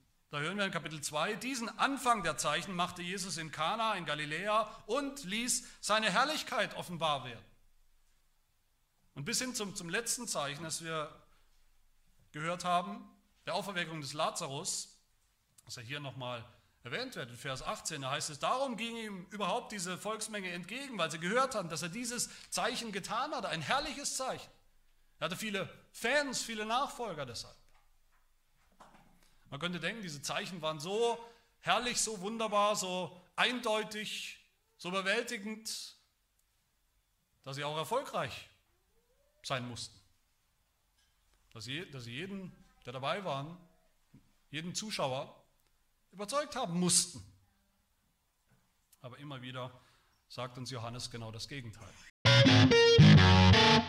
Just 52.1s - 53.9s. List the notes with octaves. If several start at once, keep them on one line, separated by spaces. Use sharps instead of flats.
C#5 B5
C4 F#4
A#4
D#3 G#3
F#2
A#3 A4